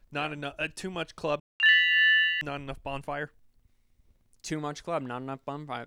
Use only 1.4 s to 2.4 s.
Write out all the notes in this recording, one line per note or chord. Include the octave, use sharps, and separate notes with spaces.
A6 B6 F7 F#7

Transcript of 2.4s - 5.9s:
Not enough bonfire. Too much club, not enough bonfire.